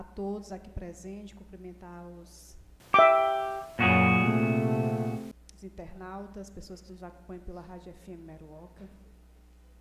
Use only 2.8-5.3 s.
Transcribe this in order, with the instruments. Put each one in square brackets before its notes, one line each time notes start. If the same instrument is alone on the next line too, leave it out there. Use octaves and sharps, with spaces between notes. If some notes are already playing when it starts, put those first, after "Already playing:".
[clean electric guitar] G4 [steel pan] E5 D6
[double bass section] F#2 F#3 [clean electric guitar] A#2 F#4 G#4
[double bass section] C3 A3